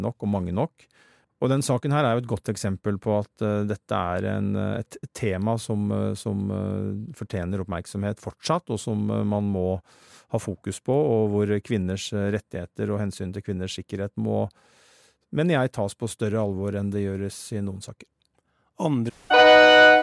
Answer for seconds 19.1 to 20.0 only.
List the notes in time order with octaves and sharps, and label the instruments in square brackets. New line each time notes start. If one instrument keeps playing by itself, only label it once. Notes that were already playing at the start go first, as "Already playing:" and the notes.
[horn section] D#4 B4 F#5